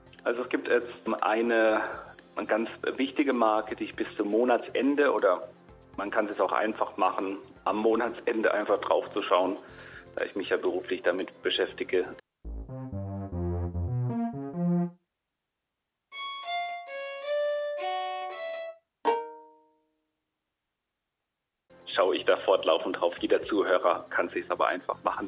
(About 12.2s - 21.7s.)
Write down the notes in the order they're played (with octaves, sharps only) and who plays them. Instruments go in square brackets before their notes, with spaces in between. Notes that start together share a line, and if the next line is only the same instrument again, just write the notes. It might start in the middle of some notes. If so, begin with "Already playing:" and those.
[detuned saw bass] A1
C3
G2
F2
F2
B2
A#3
C#3
F3
[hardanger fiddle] C#6
F5
C#5
D5
F#4
E5
[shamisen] D#4 A#4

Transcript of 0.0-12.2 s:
Also es gibt jetzt eine, ganz wichtige Marke, die ich bis zum Monatsende oder man kann es auch einfach machen, am Monatsende einfach drauf zu schauen. Da ich mich ja beruflich damit beschäftige,